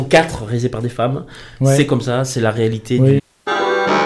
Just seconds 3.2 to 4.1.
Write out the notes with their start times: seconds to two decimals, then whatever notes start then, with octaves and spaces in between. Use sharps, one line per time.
3.47 G3 F4 G#4
3.60 F#4 G4 B4
3.87 D2 G3 D#4 E5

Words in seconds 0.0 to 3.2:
4 réalisés par des femmes. Ouais. C'est comme ça, c'est la réalité Oui.